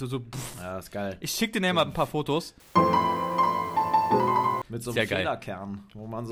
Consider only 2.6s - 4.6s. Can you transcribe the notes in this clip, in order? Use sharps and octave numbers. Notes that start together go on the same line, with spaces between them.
F2 E3 A3 C4 C6
B5
C6
B5
A5
A5
B2 G#3 C4 A5
B5
C6
B5
C6